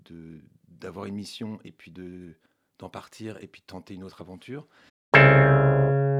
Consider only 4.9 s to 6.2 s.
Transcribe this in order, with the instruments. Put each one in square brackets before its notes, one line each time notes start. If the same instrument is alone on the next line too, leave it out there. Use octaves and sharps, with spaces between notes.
[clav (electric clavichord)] C2 C4 A4 [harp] C#3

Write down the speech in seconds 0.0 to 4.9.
de, d'avoir une mission et puis de d'en partir et puis de tenter une autre aventure?